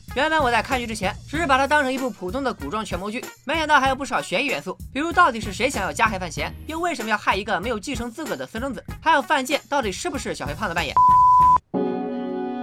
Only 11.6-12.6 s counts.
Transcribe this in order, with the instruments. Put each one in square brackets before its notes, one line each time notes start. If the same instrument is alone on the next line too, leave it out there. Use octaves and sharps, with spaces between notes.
[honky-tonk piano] F#3 C#4 G#4 [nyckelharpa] B3
[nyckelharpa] B3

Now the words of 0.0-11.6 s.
原本我在看剧之前，只是把它当成一部普通的古装权谋剧，没想到还有不少悬疑元素，比如到底是谁想要加害范闲，又为什么要害一个没有继承资格的私生子？还有范建到底是不是小黑胖子扮演？